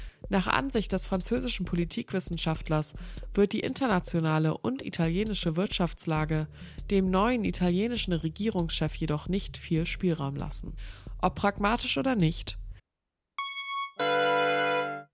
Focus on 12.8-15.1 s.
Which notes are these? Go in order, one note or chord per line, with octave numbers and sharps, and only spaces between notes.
C#6
D3 G3 B4 F5